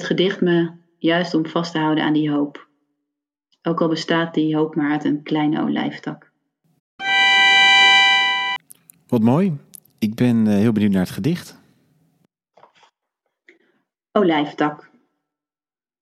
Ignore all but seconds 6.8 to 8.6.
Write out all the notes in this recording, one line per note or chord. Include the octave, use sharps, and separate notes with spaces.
G5 B5